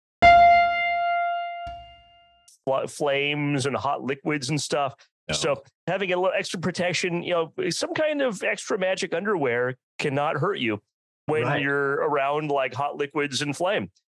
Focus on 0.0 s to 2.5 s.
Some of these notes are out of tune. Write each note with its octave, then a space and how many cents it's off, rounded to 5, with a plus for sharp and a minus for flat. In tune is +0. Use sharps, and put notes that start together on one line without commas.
F5 -15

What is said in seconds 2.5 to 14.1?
fl- flames and hot liquids and stuff. No. So having a little extra protection, you know, some kind of extra magic underwear cannot hurt you when Right. you're around like hot liquids and flame.